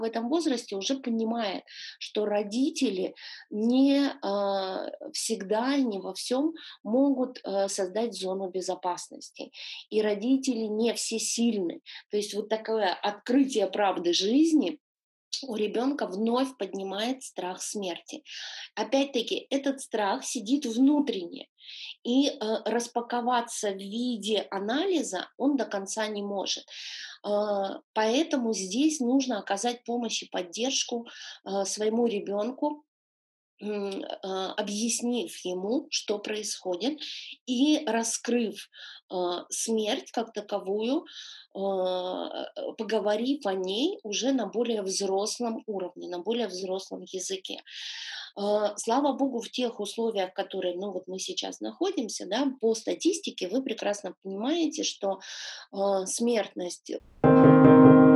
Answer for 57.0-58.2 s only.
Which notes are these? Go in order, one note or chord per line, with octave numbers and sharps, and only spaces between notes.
D#3 C4
D#3
D#3 C4
D#3